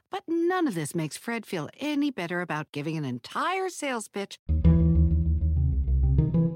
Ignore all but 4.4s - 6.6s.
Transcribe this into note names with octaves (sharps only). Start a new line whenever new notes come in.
D#2
D#2 E3
D#2
D#2
D#2
D#2
D#2
C3
C2
C2
C3
C3 D#3
E3